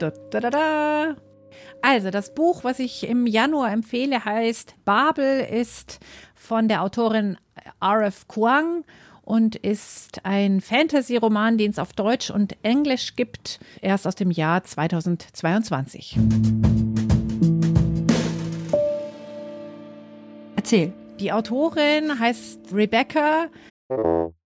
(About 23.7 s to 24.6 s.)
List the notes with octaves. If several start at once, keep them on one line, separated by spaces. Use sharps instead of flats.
C3
A2
E2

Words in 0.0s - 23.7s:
Da, da, da, also, das Buch, was ich im Januar empfehle, heißt Babel, ist von der Autorin R.F. Kuang und ist ein Fantasy-Roman, den es auf Deutsch und Englisch gibt, erst aus dem Jahr 2022. Erzähl. Die Autorin heißt Rebecca